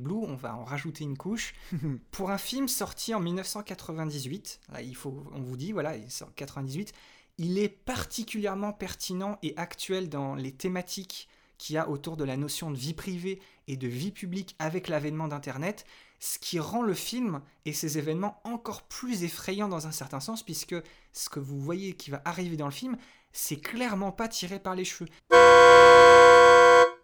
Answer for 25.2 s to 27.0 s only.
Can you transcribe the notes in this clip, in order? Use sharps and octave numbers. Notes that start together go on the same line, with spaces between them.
F4 B4 C#6 G6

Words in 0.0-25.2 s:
Blue? On va en rajouter une couche. Pour un film sorti en 1998, là, il faut, on vous dit, voilà, il sort en 98, il est particulièrement pertinent et actuel dans les thématiques qu'il y a autour de la notion de vie privée et de vie publique avec l'avènement d'Internet, ce qui rend le film et ses événements encore plus effrayants dans un certain sens, puisque ce que vous voyez qui va arriver dans le film, c'est clairement pas tiré par les cheveux.